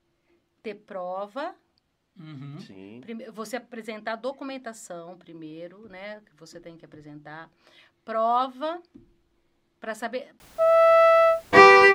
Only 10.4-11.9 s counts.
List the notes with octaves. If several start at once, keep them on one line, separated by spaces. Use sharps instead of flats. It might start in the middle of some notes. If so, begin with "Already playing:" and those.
E5
G4 B4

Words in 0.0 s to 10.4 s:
Ter prova, Uhum. Sim. prime- você apresentar documentação primeiro, né, que você tem que apresentar, prova para saber.